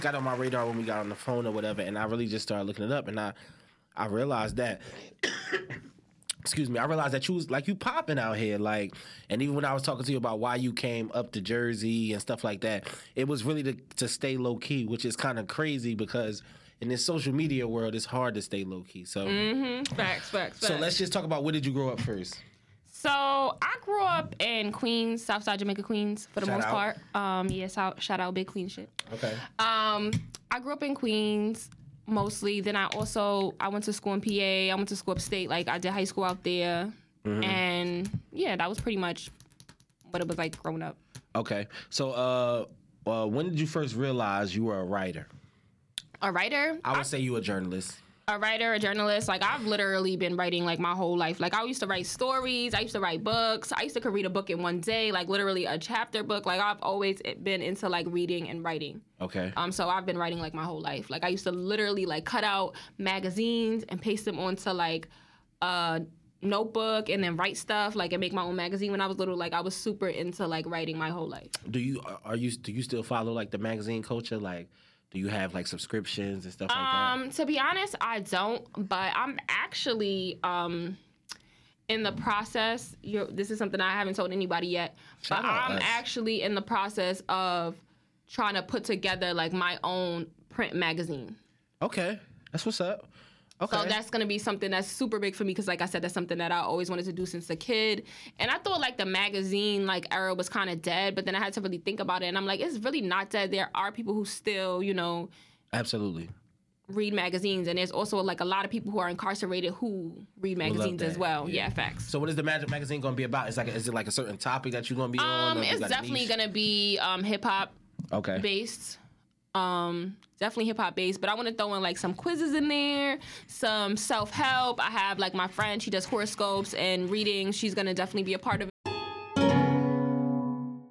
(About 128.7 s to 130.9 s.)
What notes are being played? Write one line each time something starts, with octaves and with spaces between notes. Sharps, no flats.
G#4 A5
C#4 A#4
C#3 B3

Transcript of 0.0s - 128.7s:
got on my radar when we got on the phone or whatever, and I really just started looking it up, and I, I realized that. Excuse me, I realized that you was like you popping out here, like, and even when I was talking to you about why you came up to Jersey and stuff like that, it was really to, to stay low key, which is kind of crazy because in this social media world, it's hard to stay low key. So, facts, facts, facts. so let's just talk about where did you grow up first? So I grew up in Queens, Southside Jamaica, Queens, for the Shout most out. part. Um, yeah, shout, shout out, big Queen shit. Okay. Um, I grew up in Queens mostly. Then I also I went to school in PA. I went to school upstate. Like I did high school out there, Mm-hmm. and yeah, that was pretty much what it was like growing up. Okay. So, uh, uh, when did you first realize you were a writer? A writer, I would say you a journalist. A writer, a journalist. Like I've literally been writing like my whole life. Like I used to write stories. I used to write books. I used to read a book in one day, like literally a chapter book. Like I've always been into like reading and writing. Okay. Um, so I've been writing like my whole life. Like I used to literally like cut out magazines and paste them onto like a notebook and then write stuff like and make my own magazine when I was little. Like I was super into like writing my whole life. do you are you do you still follow like the magazine culture? Like, do you have like subscriptions and stuff like that? Um, to be honest, I don't, but I'm actually um in the process. You're, this is something I haven't told anybody yet, Shout but I'm us. actually in the process of trying to put together like my own print magazine. Okay, that's what's up. Okay. So that's gonna be something that's super big for me because, like I said, that's something that I always wanted to do since a kid. And I thought like the magazine like era was kind of dead, but then I had to really think about it, and I'm like, it's really not dead. There are people who still, you know, Absolutely. read magazines, and there's also like a lot of people who are incarcerated who read magazines as well. Yeah. Yeah, facts. So what is the Magic magazine going to be about? Is like is it like a certain topic that you're going to be on? Um, you it's definitely gonna be um hip hop okay. based. Um, definitely hip hop based, but I want to throw in like some quizzes in there, some self help. I have like my friend, she does horoscopes and readings. She's gonna definitely be a part of